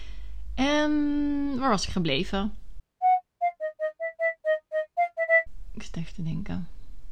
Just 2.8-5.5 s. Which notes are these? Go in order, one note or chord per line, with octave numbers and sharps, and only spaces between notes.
F#5
F5
D#5
D#5
E5
E5
D#5
D#5
F5
E5
E5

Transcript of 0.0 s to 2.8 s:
En waar was ik gebleven?